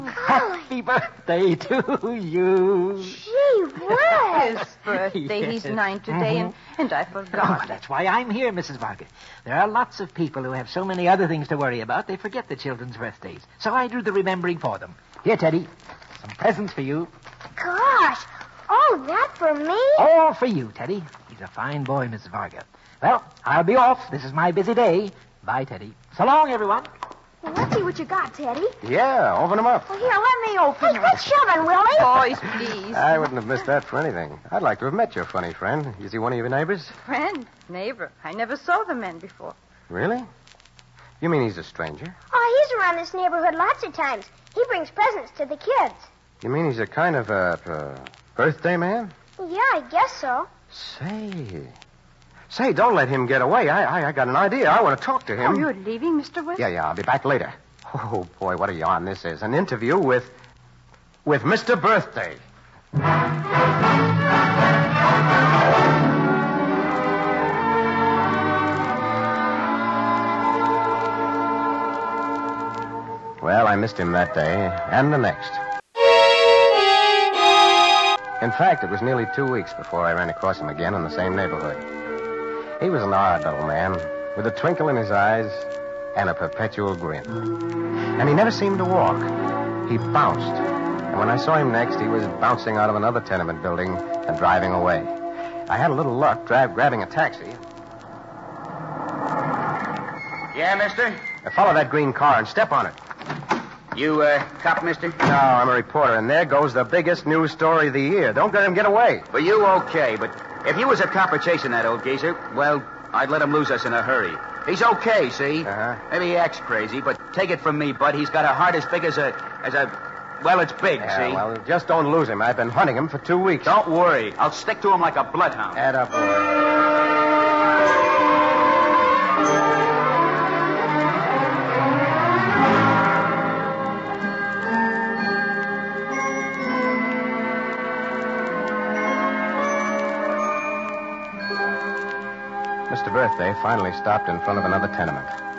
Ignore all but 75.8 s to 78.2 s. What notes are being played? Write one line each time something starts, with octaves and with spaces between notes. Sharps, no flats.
A#4 C#5 E5
G4 G#4
F4 G4 G#5 D#6